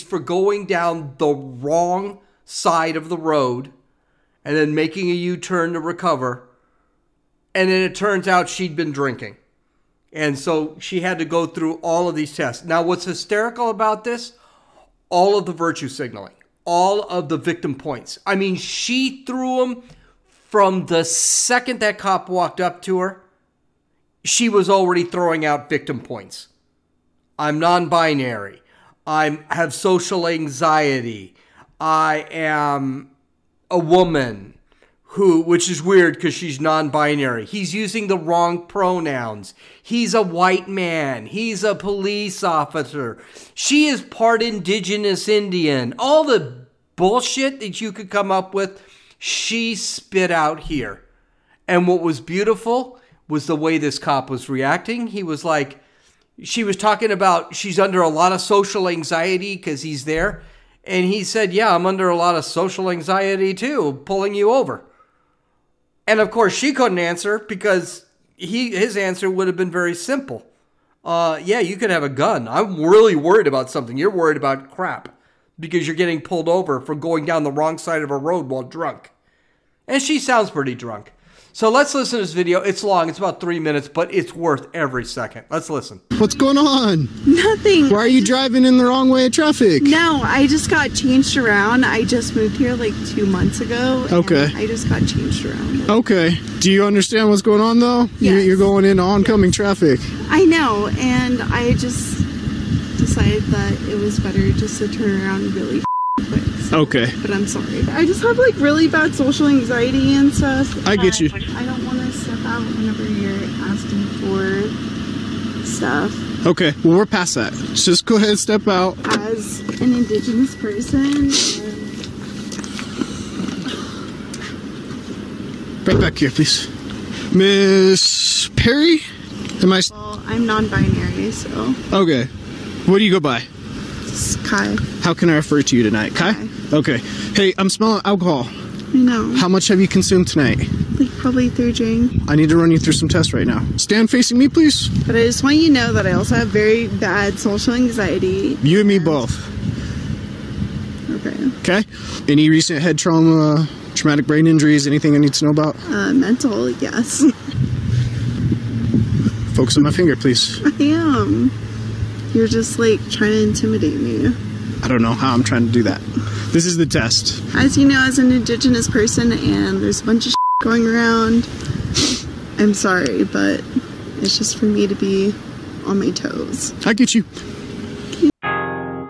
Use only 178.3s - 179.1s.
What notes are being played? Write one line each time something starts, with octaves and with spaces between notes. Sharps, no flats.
F2 C3 D#3 G#4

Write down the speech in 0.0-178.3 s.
for going down the wrong side of the road, and then making a U turn to recover. And then it turns out she'd been drinking. And so she had to go through all of these tests. Now, what's hysterical about this? All of the virtue signaling, all of the victim points. I mean, she threw them from the second that cop walked up to her. She was already throwing out victim points. I'm non-binary. I have social anxiety. I am a woman who, which is weird because she's non-binary. He's using the wrong pronouns. He's a white man. He's a police officer. She is part indigenous Indian. All the bullshit that you could come up with, she spit out here. And what was beautiful was the way this cop was reacting. He was like, she was talking about she's under a lot of social anxiety because he's there. And he said, Yeah, I'm under a lot of social anxiety too, pulling you over. And of course, she couldn't answer because he his answer would have been very simple. Uh, yeah, you could have a gun. I'm really worried about something. You're worried about crap because you're getting pulled over for going down the wrong side of a road while drunk. And she sounds pretty drunk. So let's listen to this video. It's long, it's about three minutes, but it's worth every second. Let's listen. What's going on? Nothing. Why are you driving in the wrong way of traffic? No, I just got changed around. I just moved here like two months ago. Okay. I just got changed around. Okay. Do you understand what's going on though? You're, Yes. you're going into oncoming traffic. I know, and I just decided that it was better just to turn around really Okay. But I'm sorry. I just have like really bad social anxiety and stuff. I get you. I don't want to step out whenever you're asking for stuff. Okay. Well, we're past that. Just go ahead and step out. As an indigenous person, and Right back here, please. Miss Perry? Am I? well, I'm non-binary, so Okay. What do you go by? it's Kai. How can I refer to you tonight? Kai? Kai. Okay. Hey, I'm smelling alcohol. I know. How much have you consumed tonight? Like probably three drink. I need to run you through some tests right now. Stand facing me, please. But I just want you to know that I also have very bad social anxiety. You and me both. Okay. Okay. Any recent head trauma, traumatic brain injuries, anything I need to know about? Uh, mental, yes. Focus on my finger, please. I am. You're just like trying to intimidate me. I don't know how I'm trying to do that. This is the test. As you know, as an indigenous person, and there's a bunch of going around, I'm sorry, but it's just for me to be on my toes. I get you. Can